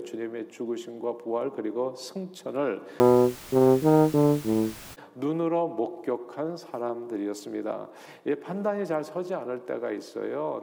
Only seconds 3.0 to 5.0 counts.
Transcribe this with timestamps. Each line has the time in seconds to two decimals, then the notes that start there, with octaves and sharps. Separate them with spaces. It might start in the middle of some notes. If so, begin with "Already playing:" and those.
Already playing: B2
3.52 C3
3.83 D#3
4.14 D3
4.45 A2